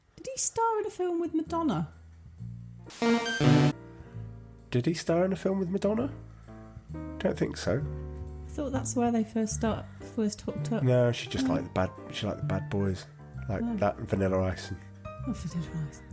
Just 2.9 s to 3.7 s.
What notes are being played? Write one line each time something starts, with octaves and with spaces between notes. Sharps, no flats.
A#3
G6
B2 D3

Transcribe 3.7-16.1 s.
Did he star in a film with Madonna? Don't think so. Thought that's where they first start first hooked up. No, she just liked the bad. She liked the bad boys, like Oh. that and Vanilla Ice. And, Oh, for dear Christ.